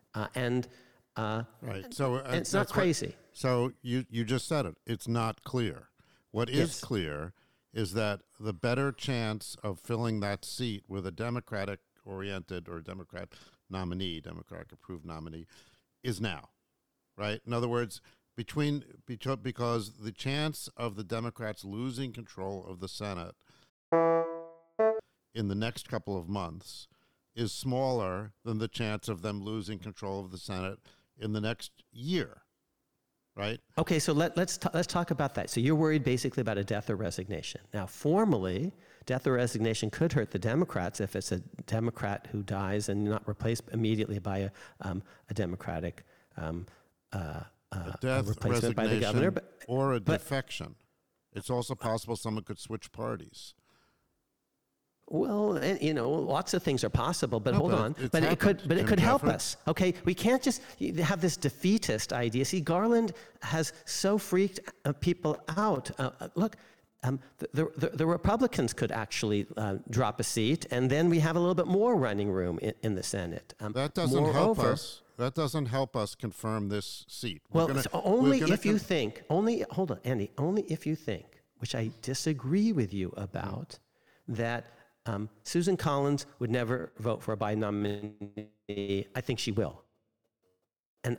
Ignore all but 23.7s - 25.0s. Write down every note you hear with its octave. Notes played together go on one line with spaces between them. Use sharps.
E3
A3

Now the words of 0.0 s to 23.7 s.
uh, and uh, right, so uh, it's not crazy. What, so you you just said it. It's not clear. What is yes. clear is that the better chance of filling that seat with a Democratic oriented or Democrat nominee, Democratic approved nominee, is now, right? In other words, between because the chance of the Democrats losing control of the Senate